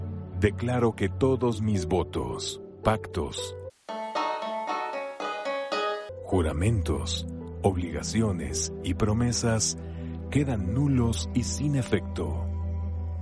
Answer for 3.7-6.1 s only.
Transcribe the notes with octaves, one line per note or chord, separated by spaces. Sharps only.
A3
D#4 F#4 A4 D#5
A3
D#4 F#4 A4 D#5
C#4
G#4 B4 D#5
C#4
G#4 B4 D#5